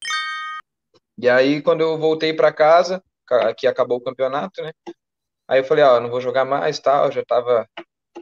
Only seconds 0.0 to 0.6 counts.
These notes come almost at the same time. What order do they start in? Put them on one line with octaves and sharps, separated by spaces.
G7 A#6 C#7 D#6 G6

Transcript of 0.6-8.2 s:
E aí quando eu voltei para casa, que acabou o campeonato, né? Aí eu falei, ó, não vou jogar mais, tal, já tava